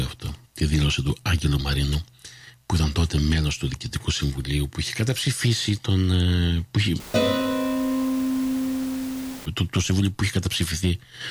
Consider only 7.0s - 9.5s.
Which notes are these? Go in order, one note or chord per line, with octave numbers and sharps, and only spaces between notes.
C4 B4 D#5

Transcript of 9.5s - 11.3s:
το, το Συμβουλίο που είχε καταψηφιθεί